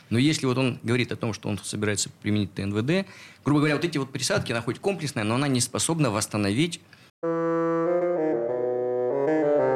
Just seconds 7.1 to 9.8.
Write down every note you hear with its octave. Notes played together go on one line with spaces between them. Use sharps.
E3
F3
F3
D#3
A#2
B2
C#3
D#3
D3
C3